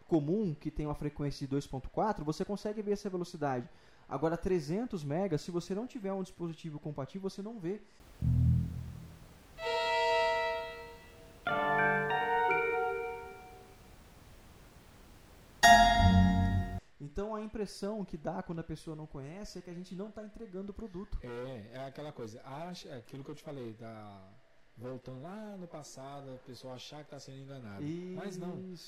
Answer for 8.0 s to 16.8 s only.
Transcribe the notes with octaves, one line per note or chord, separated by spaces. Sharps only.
E1
A#4 E5
D3 G3 A4 D5 F5
G6 D7
A4 A#4 F#5 A#5
G4 F6 D7
F1 F2 F5 G#5 A#5
F1 F#2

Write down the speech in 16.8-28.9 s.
Então a impressão que dá quando a pessoa não conhece é que a gente não está entregando o produto. É, é aquela coisa. Acha, é aquilo que eu te falei, da. Voltando lá no passado, a pessoa achar que está sendo enganada. Mas não.